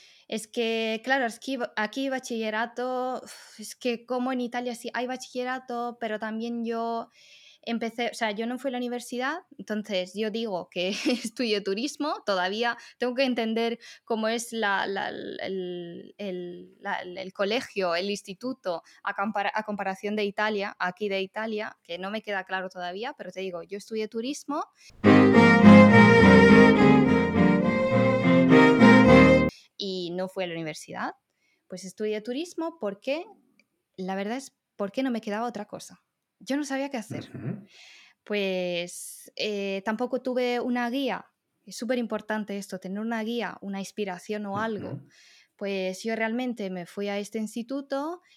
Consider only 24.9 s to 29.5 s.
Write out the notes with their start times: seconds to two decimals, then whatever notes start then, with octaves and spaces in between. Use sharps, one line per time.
25.04 G#2 D#3 G#3 C4 G4
25.33 G#2 F3 A#3 A#4
25.62 G#2 F3 G#3 C4 C5
25.91 A#2 F3 G#3 A#4
26.19 F2 D3 G3 C4
26.47 G#2 D#3 G#3 C4
26.76 D2 D3 G3 C4 G#4
27.05 F2 D3 G#3 C4 A#4
27.34 F2 D3 G3 A#3 A#4
27.62 G#2 F3 A#3 C5
27.91 A#2 G3 C4
28.20 C3 F3 C4
28.48 C3 D#3 A#3 A#4
28.77 A#2 G#3 C4 A#4
29.06 D#2 D#3 G3 C4 C5